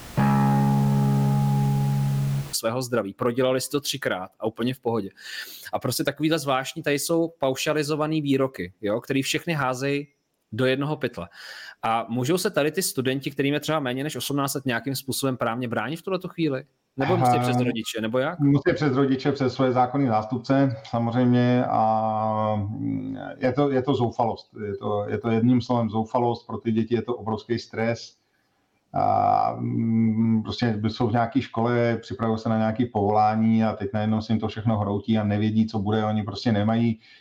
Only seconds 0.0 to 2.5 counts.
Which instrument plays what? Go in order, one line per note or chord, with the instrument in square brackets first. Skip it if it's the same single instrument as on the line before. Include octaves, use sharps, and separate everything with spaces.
[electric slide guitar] C#3 G#3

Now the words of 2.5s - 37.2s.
svého zdraví, prodělali si to třikrát a úplně v pohodě. A prostě takovýhle zvláštní, tady jsou paušalizované výroky, jo? který všechny házejí do jednoho pytle. A můžou se tady ty studenti, kterým je třeba méně než 18 let, nějakým způsobem právně bránit v tuto chvíli? Nebo musí přes rodiče, nebo jak? Musí přes rodiče, přes své zákonní zástupce, samozřejmě, a mm, je to, je to zoufalost. Je to, je to jedním slovem zoufalost, pro ty děti je to obrovský stres. A mm, prostě jsou v nějaké škole, připravují se na nějaké povolání a teď najednou si jim to všechno hroutí a nevědí, co bude. Oni prostě nemají